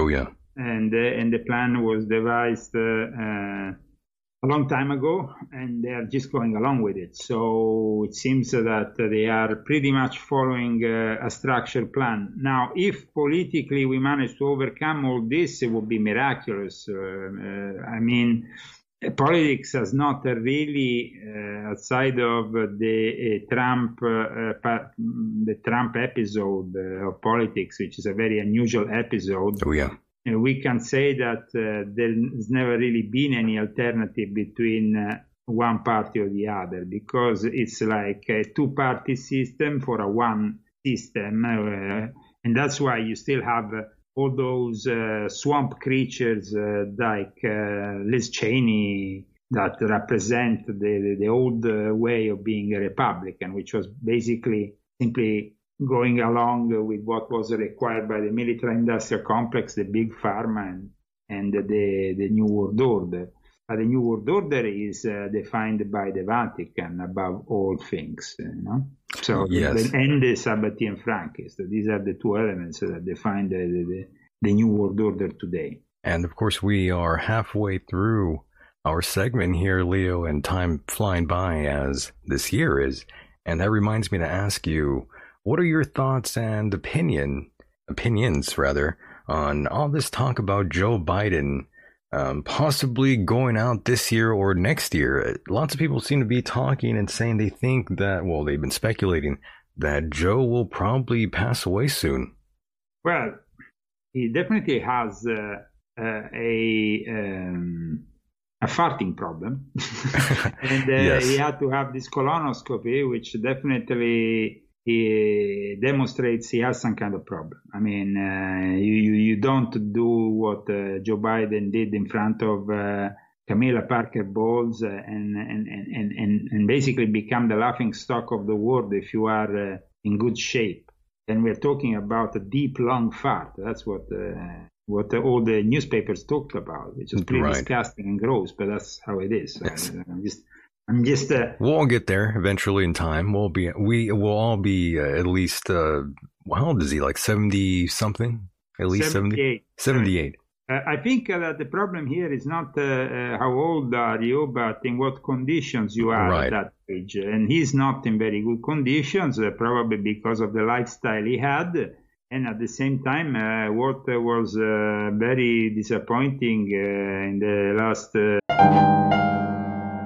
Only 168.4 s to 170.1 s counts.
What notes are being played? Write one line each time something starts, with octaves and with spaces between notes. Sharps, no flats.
F5
G2 D#3 G#3 G5
G5
F5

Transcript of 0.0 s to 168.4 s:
oh yeah. And uh, and the plan was devised. Uh, a long time ago, and they are just going along with it. So it seems that they are pretty much following uh, a structured plan. Now, if politically we manage to overcome all this, it would be miraculous. Uh, uh, I mean, politics has not really, uh, outside of the uh, Trump, uh, the Trump episode of politics, which is a very unusual episode. Oh yeah we can say that uh, there's never really been any alternative between uh, one party or the other because it's like a two party system for a one system. Uh, and that's why you still have all those uh, swamp creatures uh, like uh, Liz Cheney that represent the, the, the old way of being a Republican, which was basically simply going along with what was required by the military industrial complex, the big pharma, and, and the, the New World Order. But the New World Order is uh, defined by the Vatican above all things, you know? So, yes. the, and the Sabbatean Frankist. These are the two elements that define the, the, the New World Order today. And of course, we are halfway through our segment here, Leo, and time flying by as this year is. And that reminds me to ask you, what are your thoughts and opinion opinions rather on all this talk about Joe Biden um, possibly going out this year or next year? Lots of people seem to be talking and saying they think that well they've been speculating that Joe will probably pass away soon. Well, he definitely has uh, uh, a um, a farting problem, and uh, yes. he had to have this colonoscopy, which definitely he demonstrates he has some kind of problem. I mean, uh, you, you don't do what uh, Joe Biden did in front of uh, Camilla Parker Bowles uh, and, and, and, and, and basically become the laughing stock of the world if you are uh, in good shape. And we're talking about a deep lung fart. That's what uh, what all the newspapers talked about, which is pretty right. disgusting and gross, but that's how it is. I, am just I'm just. Uh, we'll all get there eventually in time. We'll be. We will all be uh, at least. Uh, how old is he? Like seventy something? At least 78. 70, 78. Uh, I think that the problem here is not uh, uh, how old are you, but in what conditions you are right. at that age. And he's not in very good conditions, uh, probably because of the lifestyle he had. And at the same time, uh, what was uh, very disappointing in the last